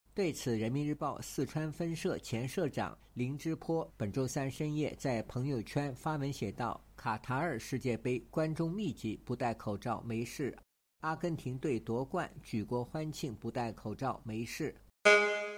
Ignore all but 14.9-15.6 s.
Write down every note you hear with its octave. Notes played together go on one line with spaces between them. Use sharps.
G#3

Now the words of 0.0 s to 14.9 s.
对此，人民日报四川分社前社长林芝坡本周三深夜在朋友圈发文写道：“卡塔尔世界杯观众密集，不戴口罩没事；阿根廷队夺冠，举国欢庆，不戴口罩没事。”